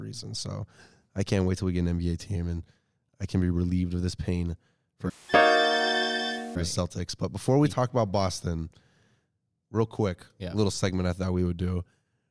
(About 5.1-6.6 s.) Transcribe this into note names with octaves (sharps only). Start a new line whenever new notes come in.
A#3 D#4 F#4 C#5 G6 A6